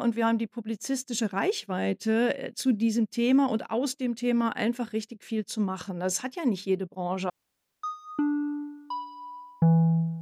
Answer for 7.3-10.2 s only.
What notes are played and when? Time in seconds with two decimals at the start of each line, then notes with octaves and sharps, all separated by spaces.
7.83 D#6
8.19 D4
8.90 B5
9.62 E3